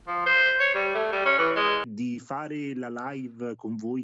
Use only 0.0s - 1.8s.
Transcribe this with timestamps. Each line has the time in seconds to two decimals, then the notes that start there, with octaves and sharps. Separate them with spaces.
0.07 F3
0.26 C5
0.60 C#5
0.74 G3
0.95 A3
1.12 G3
1.25 C#4
1.39 E3
1.56 G#3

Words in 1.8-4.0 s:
di fare la live con voi,